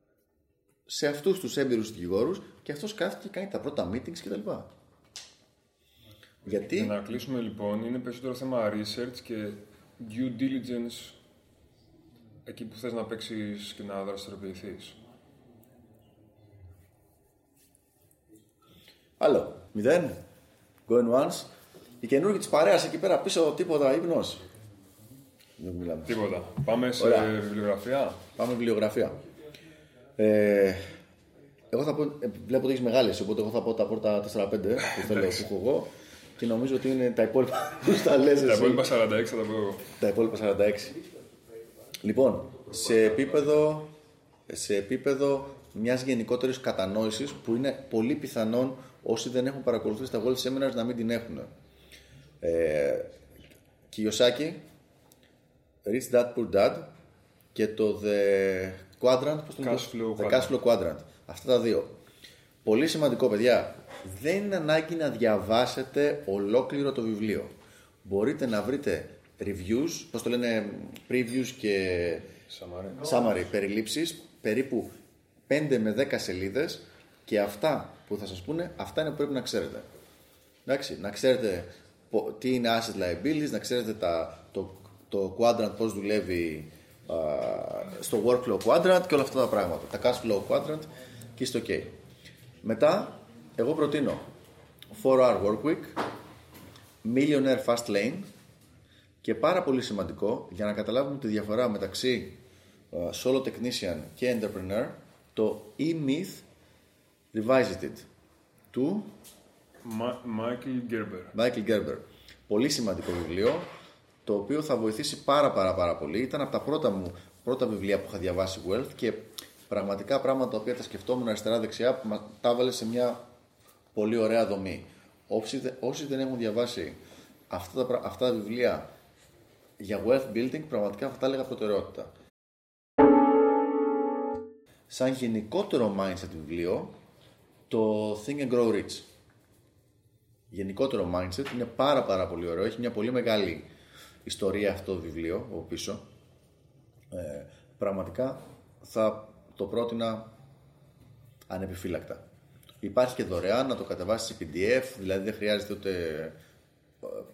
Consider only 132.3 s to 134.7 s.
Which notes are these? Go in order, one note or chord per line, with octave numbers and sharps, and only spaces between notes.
B3 C#4 D4 G#4 A4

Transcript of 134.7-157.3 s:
Σαν γενικότερο mindset βιβλίο, το Think and Grow Rich γενικότερο mindset είναι πάρα πάρα πολύ ωραίο. Έχει μια πολύ μεγάλη ιστορία αυτό το βιβλίο από πίσω. Ε, πραγματικά θα το πρότεινα ανεπιφύλακτα. Υπάρχει και δωρεάν να το κατεβάσεις σε PDF, δηλαδή δεν χρειάζεται ούτε ε,